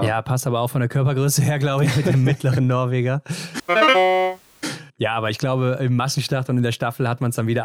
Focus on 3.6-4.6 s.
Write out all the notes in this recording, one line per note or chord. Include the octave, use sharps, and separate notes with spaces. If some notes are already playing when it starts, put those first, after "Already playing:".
F3
A3
D#4
C4
F#3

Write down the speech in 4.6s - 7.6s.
Ja, aber ich glaube, im Massenstart und in der Staffel hat man es dann wieder